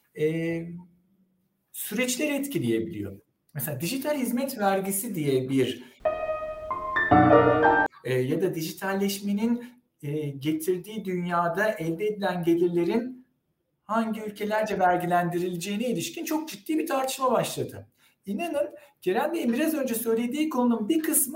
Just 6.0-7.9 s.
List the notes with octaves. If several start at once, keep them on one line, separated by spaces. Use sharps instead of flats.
D#5
C6
A6
B1 D4 F#5 E6
D4 A#4 D5 D#5
G5 A5 A#5 G6